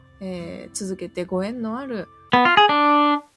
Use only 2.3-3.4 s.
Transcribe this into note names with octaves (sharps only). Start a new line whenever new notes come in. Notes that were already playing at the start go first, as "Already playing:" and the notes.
B3
F4
G#4
D4